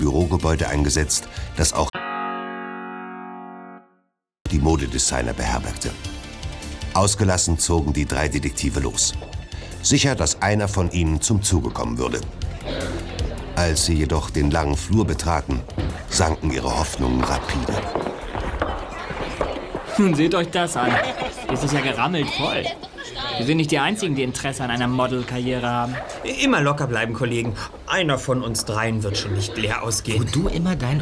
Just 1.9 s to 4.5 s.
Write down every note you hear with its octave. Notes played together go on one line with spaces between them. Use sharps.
F#3 A#3 C#4 G#4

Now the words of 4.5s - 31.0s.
die Modedesigner beherbergte. Ausgelassen zogen die drei Detektive los. Sicher, dass einer von ihnen zum Zuge kommen würde. Als sie jedoch den langen Flur betraten, sanken ihre Hoffnungen rapide. Nun seht euch das an. Hier ist es ja gerammelt voll. Wir sind nicht die Einzigen, die Interesse an einer Modelkarriere haben. Immer locker bleiben, Kollegen. Einer von uns dreien wird schon nicht leer Wo ausgehen. du immer deinen